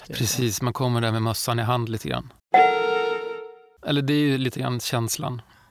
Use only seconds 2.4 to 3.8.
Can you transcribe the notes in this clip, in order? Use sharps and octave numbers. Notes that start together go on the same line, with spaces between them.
A4 A#4 F#5